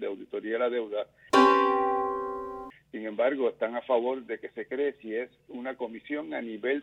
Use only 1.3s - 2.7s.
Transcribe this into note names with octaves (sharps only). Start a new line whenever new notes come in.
C4 C#4 G4 B4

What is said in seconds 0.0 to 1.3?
de Auditoría de la Deuda